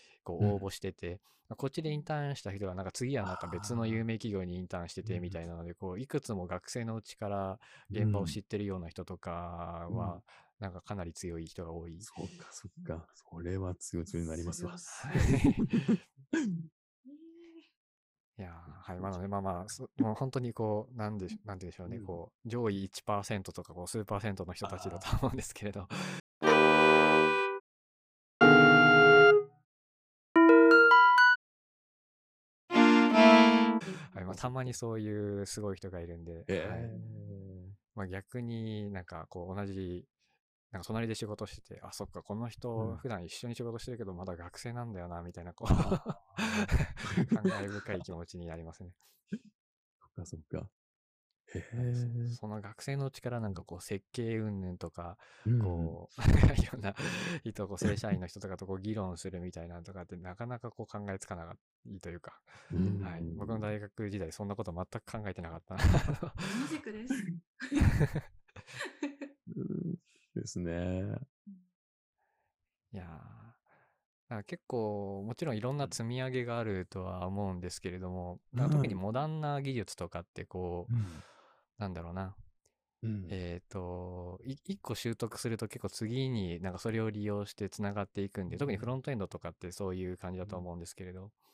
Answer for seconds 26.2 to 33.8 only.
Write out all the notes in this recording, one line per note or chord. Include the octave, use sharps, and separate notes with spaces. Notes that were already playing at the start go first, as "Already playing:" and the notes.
D#2 G4 B4
B2 D3 D#3 G#4 F5
E4
A#4
F6
B5
F#6
A#3 D4 F4
A3 A#3 E4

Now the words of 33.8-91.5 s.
はい。まあ、たまにそういうすごい人がいるんで、ええはいまあ逆になんかこう、同じ、なんか隣で仕事してて、あ、そっか、このうん人、普段一緒に仕事してるけど、まだ学生なんだよな、みたいな、こう、感慨深い気持ちになりますね。そっか、そっか。その学生のうちからなんかこう、設計云々とか、うんこう、いろんな人、こう正社員の人とかとこう議論するみたいなのとかってなかなかこう考えつかなかったいいというか、うんはい。僕の大学時代そんなこと全く考えてなかったな。同じくです。うんですね。いや結構、もちろんいろんな積み上げがあるとは思うんですけれども、うん特にモダンな技術とかってこう、なんだろうな、うん。えっ、と、い一個習得すると結構次になんかそれを利用してつながっていくんで、特にフロントエンドとかってそういう感じだと思うんですけれど、